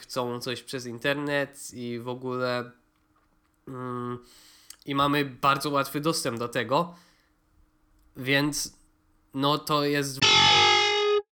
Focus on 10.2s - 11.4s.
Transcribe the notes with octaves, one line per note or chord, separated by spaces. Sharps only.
G#4 A5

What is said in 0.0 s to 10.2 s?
chcą coś przez internet i w ogóle. Mm, I mamy bardzo łatwy dostęp do tego. Więc no to jest